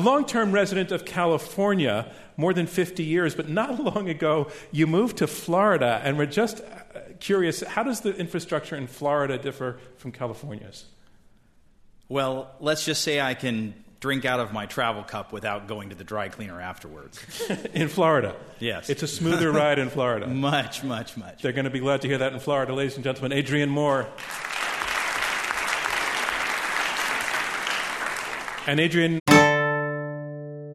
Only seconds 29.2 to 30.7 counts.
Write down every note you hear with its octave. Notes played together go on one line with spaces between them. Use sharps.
D3 A4